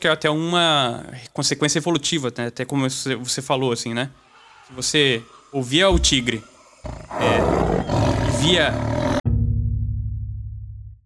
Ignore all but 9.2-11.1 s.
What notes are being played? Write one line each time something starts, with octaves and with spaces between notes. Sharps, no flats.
G#1 C#2 A#2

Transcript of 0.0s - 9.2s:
que é até uma consequência evolutiva, né? Até como você falou, assim, né? Se você ouvia o tigre, é, via